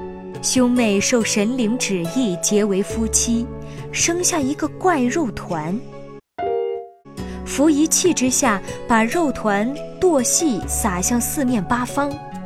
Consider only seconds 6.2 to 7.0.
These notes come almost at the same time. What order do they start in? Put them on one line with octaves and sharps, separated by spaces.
F5 G4 A#4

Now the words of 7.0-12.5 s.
福一气之下，把肉团剁细，撒向四面八方，